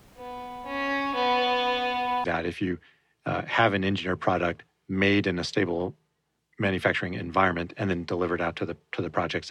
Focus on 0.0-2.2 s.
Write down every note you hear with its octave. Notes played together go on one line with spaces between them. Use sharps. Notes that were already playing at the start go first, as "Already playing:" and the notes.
B3
C#4
B3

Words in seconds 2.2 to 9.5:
that if you uh, have an engineered product made in a stable manufacturing environment and then delivered out to the to the projects